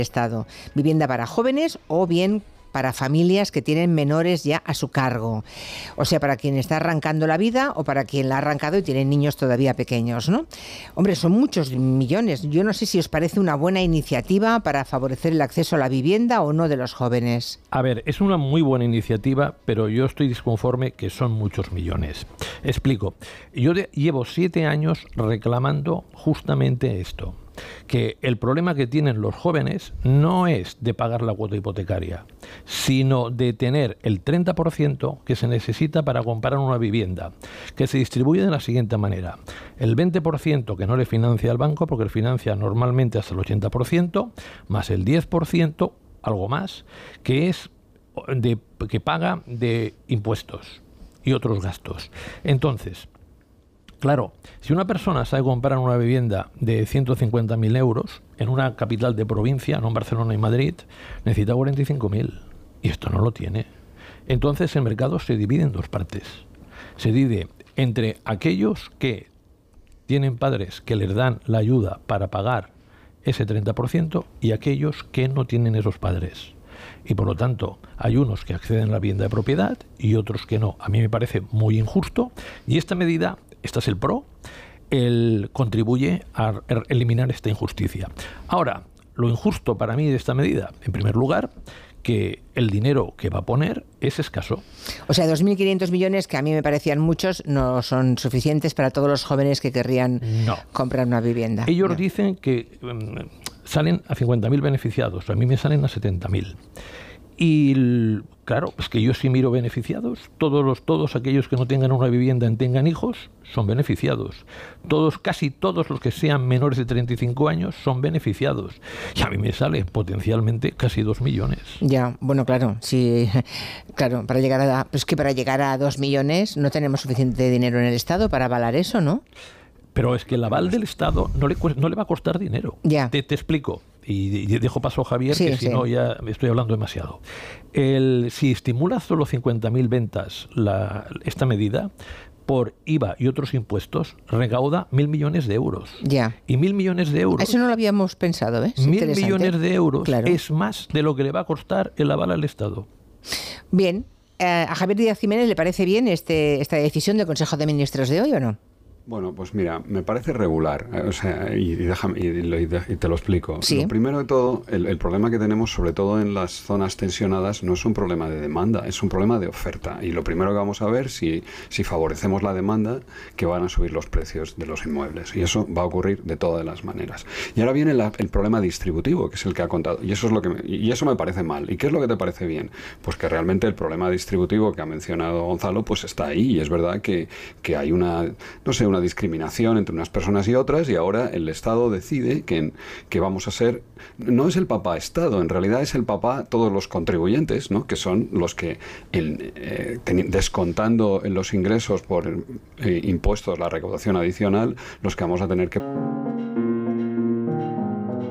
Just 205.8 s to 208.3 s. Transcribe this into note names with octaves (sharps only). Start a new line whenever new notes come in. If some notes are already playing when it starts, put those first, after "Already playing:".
Already playing: C#3
D#2
A#3
A#2
A#3
A#2
D#3
G#2
B2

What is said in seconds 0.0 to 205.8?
Estado. Vivienda para jóvenes o bien para familias que tienen menores ya a su cargo. O sea, para quien está arrancando la vida o para quien la ha arrancado y tiene niños todavía pequeños, ¿no? Hombre, son muchos millones. Yo no sé si os parece una buena iniciativa para favorecer el acceso a la vivienda o no de los jóvenes. A ver, es una muy buena iniciativa, pero yo estoy disconforme que son muchos millones. Explico. Yo llevo siete años reclamando justamente esto que el problema que tienen los jóvenes no es de pagar la cuota hipotecaria, sino de tener el 30% que se necesita para comprar una vivienda, que se distribuye de la siguiente manera. El 20% que no le financia el banco, porque le financia normalmente hasta el 80%, más el 10%, algo más, que es de, que paga de impuestos y otros gastos. Entonces, Claro, si una persona sabe comprar una vivienda de 150.000 euros en una capital de provincia, no en Barcelona y Madrid, necesita 45.000 y esto no lo tiene. Entonces el mercado se divide en dos partes. Se divide entre aquellos que tienen padres que les dan la ayuda para pagar ese 30% y aquellos que no tienen esos padres. Y por lo tanto, hay unos que acceden a la vivienda de propiedad y otros que no. A mí me parece muy injusto y esta medida este es el pro, él contribuye a er, eliminar esta injusticia. Ahora, lo injusto para mí de esta medida, en primer lugar, que el dinero que va a poner es escaso. O sea, 2.500 millones, que a mí me parecían muchos, no son suficientes para todos los jóvenes que querrían comprar una vivienda. Ellos dicen que mm, salen a 50.000 beneficiados, a mí me salen a 70.000. Y claro, es que yo sí miro beneficiados. Todos los, todos aquellos que no tengan una vivienda y tengan hijos son beneficiados. Todos, casi todos los que sean menores de 35 años son beneficiados. Y a mí me sale potencialmente casi 2 millones. Ya, bueno, claro, sí, claro, para llegar a, pues que para llegar a dos millones no tenemos suficiente dinero en el Estado para avalar eso, ¿no? Pero es que el aval del Estado no le, no le va a costar dinero. Ya. Te, te explico. Y, dejo paso a Javier, Sí, que si sí. no ya me estoy hablando demasiado. El, si estimula solo 50.000 ventas la, esta medida, por IVA y otros impuestos, recauda mil millones de euros. Ya. Y mil millones de euros. Eso no lo habíamos pensado, ¿ves? Mil Interesante. millones de euros Claro. es más de lo que le va a costar el aval al Estado. Bien, eh, ¿a Javier Díaz Jiménez le parece bien este, esta decisión del Consejo de Ministros de hoy o no? Bueno, pues mira, me parece regular, eh, o sea, y, y déjame, y, te lo explico. Sí. Lo primero de todo, el, el problema que tenemos, sobre todo en las zonas tensionadas, no es un problema de demanda, es un problema de oferta. Y lo primero que vamos a ver, si, si favorecemos la demanda, que van a subir los precios de los inmuebles. Y eso va a ocurrir de todas las maneras. Y ahora viene la- el problema distributivo, que es el que ha contado. Y eso es lo que me- y eso me parece mal. ¿Y qué es lo que te parece bien? Pues que realmente el problema distributivo que ha mencionado Gonzalo, pues está ahí. Y es verdad que, que hay una, no sé, una discriminación entre unas personas y otras, y ahora el Estado decide que, que vamos a ser, no es el papá Estado, en realidad es el papá todos los contribuyentes, ¿no? que son los que, en, eh, descontando los ingresos por eh, impuestos, la recaudación adicional, los que vamos a tener que